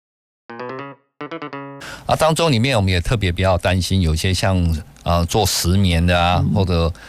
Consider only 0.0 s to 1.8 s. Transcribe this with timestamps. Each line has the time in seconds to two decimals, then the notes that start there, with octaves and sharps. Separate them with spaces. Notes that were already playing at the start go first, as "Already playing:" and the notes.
0.50 A#2
0.59 B2
0.69 C3
0.79 C#3
1.21 D3
1.31 E3
1.42 D3
1.53 C#3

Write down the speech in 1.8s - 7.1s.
啊，当中里面我们也特别比较担心，有些像啊做石棉的啊，或者